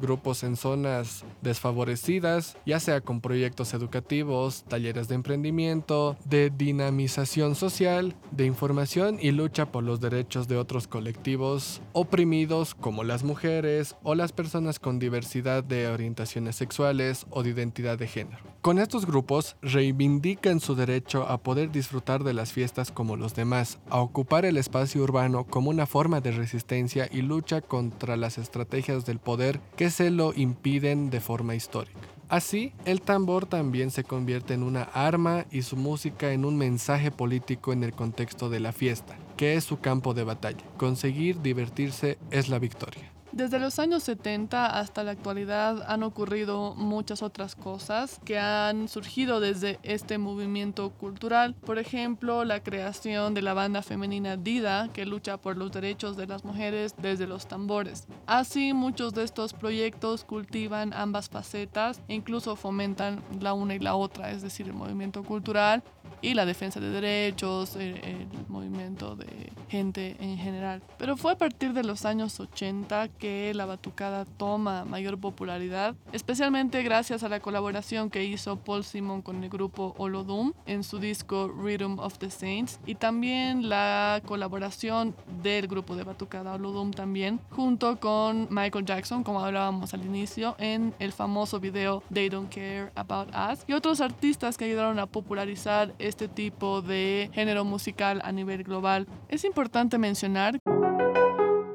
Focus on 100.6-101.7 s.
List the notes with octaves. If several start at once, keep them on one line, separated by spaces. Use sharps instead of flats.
C#3 F#3 G#4
F#4
B4
B4
G#4